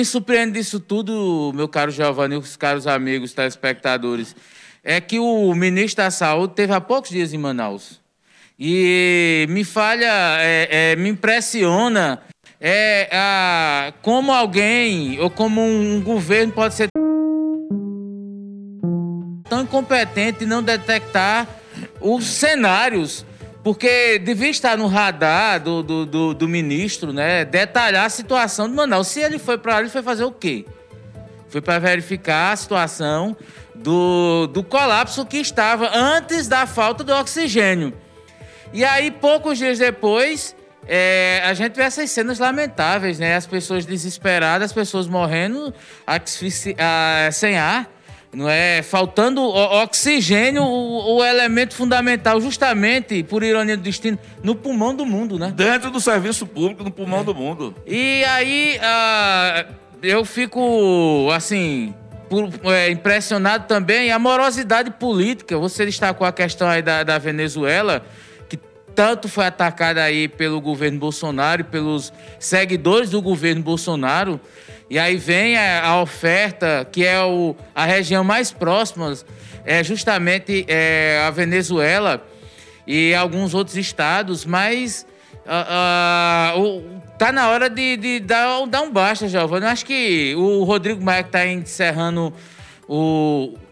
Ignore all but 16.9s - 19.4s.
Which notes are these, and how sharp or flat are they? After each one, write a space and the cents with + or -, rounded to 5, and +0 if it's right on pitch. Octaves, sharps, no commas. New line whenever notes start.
D#4 +5
G3 +40
F3 -20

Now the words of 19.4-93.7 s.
tão incompetente e não detectar os cenários. Porque devia estar no radar do, do, do, do ministro, né? Detalhar a situação de Manaus. Se ele foi para lá, ele foi fazer o quê? Foi para verificar a situação do, do colapso que estava antes da falta do oxigênio. E aí, poucos dias depois, é, a gente vê essas cenas lamentáveis, né? As pessoas desesperadas, as pessoas morrendo ah, sem ar, não é? Faltando oxigênio, o, o elemento fundamental, justamente, por ironia do destino, no pulmão do mundo, né? Dentro do serviço público, no pulmão do mundo. E aí, ah, eu fico, assim, por- é, impressionado também a morosidade política. Você destacou a questão aí da, da Venezuela, tanto foi atacada aí pelo governo Bolsonaro pelos seguidores do governo Bolsonaro. E aí vem a, a oferta, que é o, a região mais próxima, é justamente é, a Venezuela e alguns outros estados, mas ah, o- tá na hora de, de dar, dar um basta, Giovanni. Eu acho que o Rodrigo Maia, que está encerrando o,